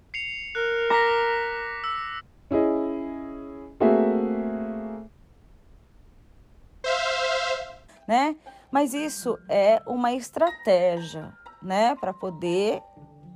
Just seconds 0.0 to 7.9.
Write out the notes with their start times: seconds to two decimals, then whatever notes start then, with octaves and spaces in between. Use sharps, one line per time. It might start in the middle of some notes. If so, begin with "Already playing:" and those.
0.14 C7 C#7 F7
0.55 A#4 F#6
0.90 A#5 D6 A#6 B6
1.84 E6
2.51 C#4 E4 G#4 D#5
3.80 A3 A#3 C4 F#4 G#4 E5
6.84 C5 E5 F5